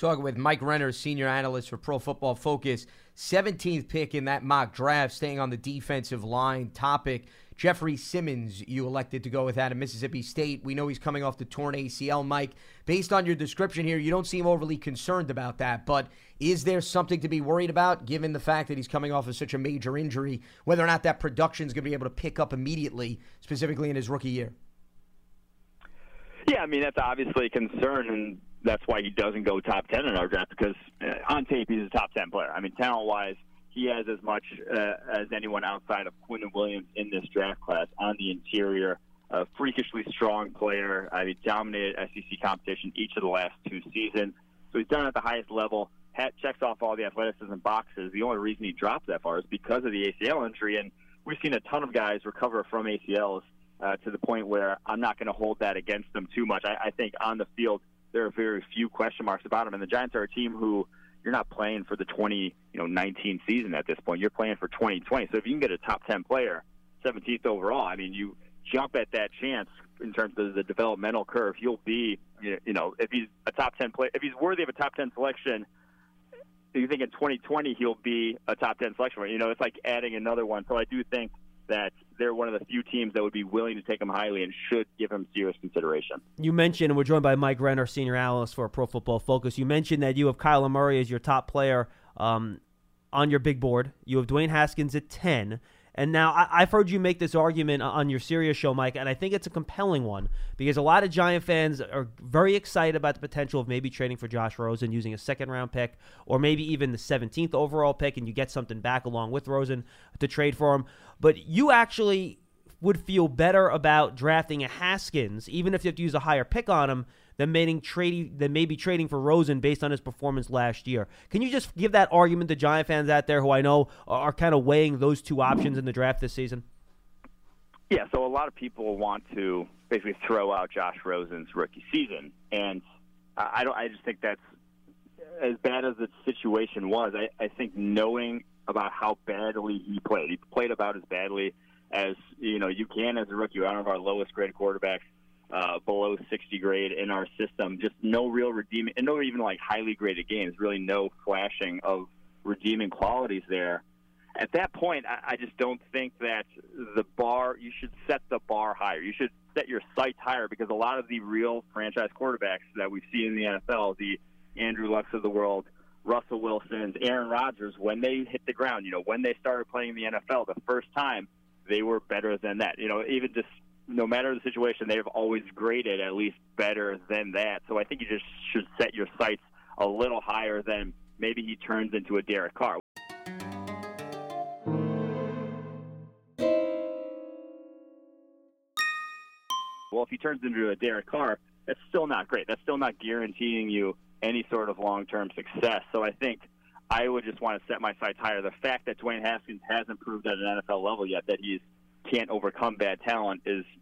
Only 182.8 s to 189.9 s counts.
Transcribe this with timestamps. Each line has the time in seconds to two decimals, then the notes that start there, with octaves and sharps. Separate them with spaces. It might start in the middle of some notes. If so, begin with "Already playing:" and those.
182.96 A#5
183.09 F#4
183.26 F#3
183.40 G2
183.52 B3
183.67 G#3
183.83 G#4
183.98 D3
184.12 G4
184.30 F4
184.66 A2 D#3 A3 B3 C5
186.38 C#4 D#4 E4 C5
188.77 D#6 A#6 D#7
189.50 C6